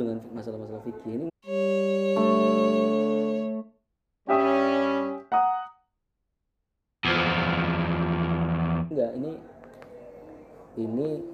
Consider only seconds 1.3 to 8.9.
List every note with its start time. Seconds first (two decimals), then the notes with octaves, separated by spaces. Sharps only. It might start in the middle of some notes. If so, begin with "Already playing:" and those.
1.46 G3 C#5
2.16 D3 A3
4.29 G2 G3 C#4 G4 E5 D#6
5.32 F#5 A#5 D#6
7.05 E2 F3